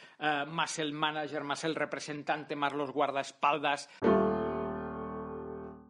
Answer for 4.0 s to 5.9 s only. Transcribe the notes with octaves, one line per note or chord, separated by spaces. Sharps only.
D#1 G3 A3 F4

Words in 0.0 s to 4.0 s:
eh, más el manager, más el representante, más los guardaespaldas.